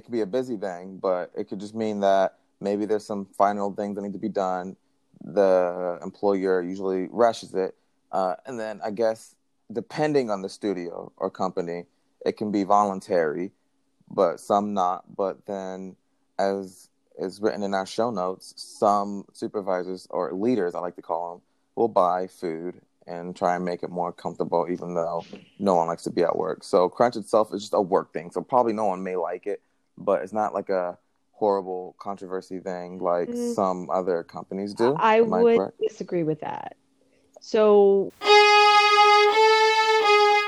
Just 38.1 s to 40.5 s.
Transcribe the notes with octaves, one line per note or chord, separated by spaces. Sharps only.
G#4
A4
G#4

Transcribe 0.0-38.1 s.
it could be a busy thing, but it could just mean that maybe there's some final things that need to be done. The employer usually rushes it. Uh, and then I guess, depending on the studio or company, it can be voluntary, but some not. But then, as is written in our show notes, some supervisors or leaders, I like to call them, will buy food and try and make it more comfortable, even though no one likes to be at work. So crunch itself is just a work thing. So probably no one may like it, but it's not like a horrible controversy thing like Mm. some other companies do. I Am would disagree with that. So